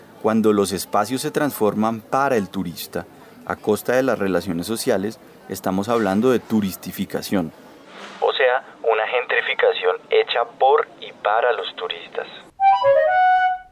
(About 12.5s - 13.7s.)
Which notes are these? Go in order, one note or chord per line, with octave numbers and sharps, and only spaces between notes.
G5
B5
C#5
D#5
F#5